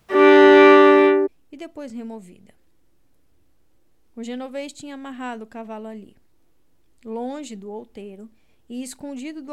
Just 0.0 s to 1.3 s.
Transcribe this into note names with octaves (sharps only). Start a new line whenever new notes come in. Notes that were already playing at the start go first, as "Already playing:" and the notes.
D4 G4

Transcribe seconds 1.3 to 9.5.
e depois removida. O genovês tinha amarrado o cavalo ali, longe do outeiro e escondido do